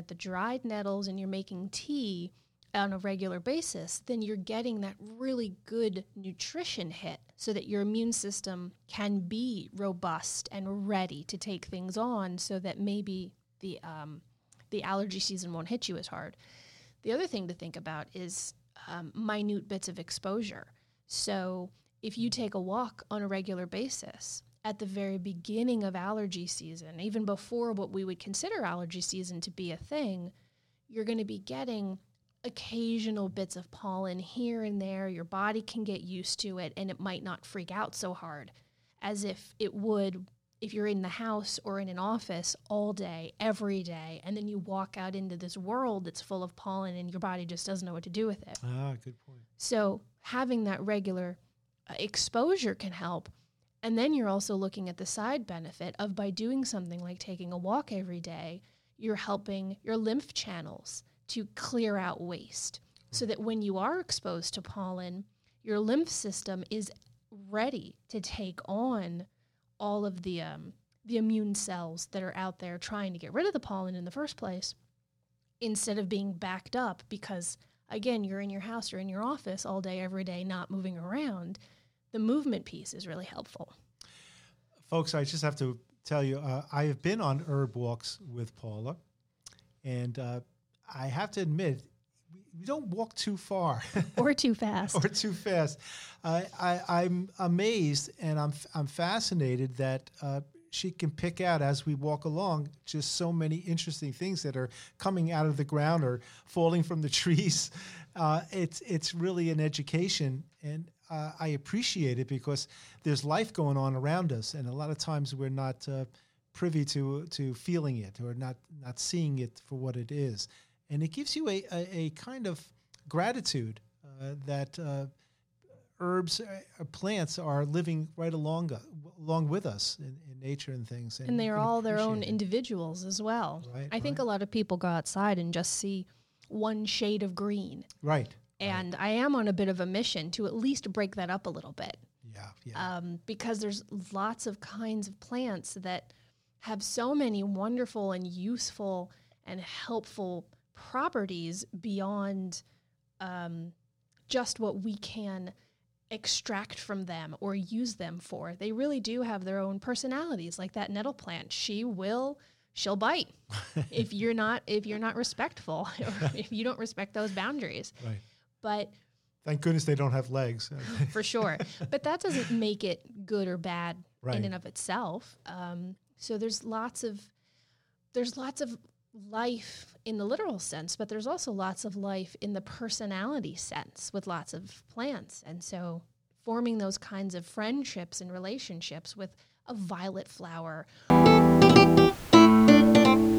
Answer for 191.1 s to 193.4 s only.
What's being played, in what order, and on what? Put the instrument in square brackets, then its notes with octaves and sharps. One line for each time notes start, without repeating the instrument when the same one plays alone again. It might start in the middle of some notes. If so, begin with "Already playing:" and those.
Already playing: [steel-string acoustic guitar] E2 E3 G3
A4
G4
E4
G4
G4
A2 A3 E4
D4
D4
C4